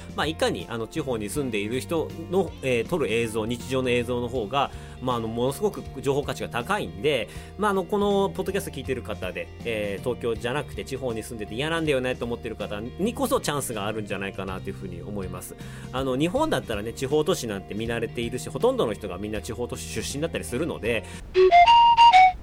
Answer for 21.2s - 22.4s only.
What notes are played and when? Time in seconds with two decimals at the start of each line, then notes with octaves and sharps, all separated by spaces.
21.35 F#4
21.51 F5
21.66 A#5
21.97 A#5
22.12 F#5